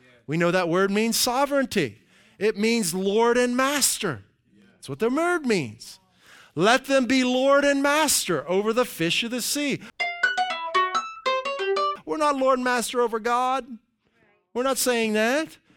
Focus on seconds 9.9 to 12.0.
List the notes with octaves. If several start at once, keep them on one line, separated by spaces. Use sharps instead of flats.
F5
F#6
F#5
E4
F#4
E6
C5
C#5
G4
D5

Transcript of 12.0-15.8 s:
We're not Lord and master over God. We're not saying that.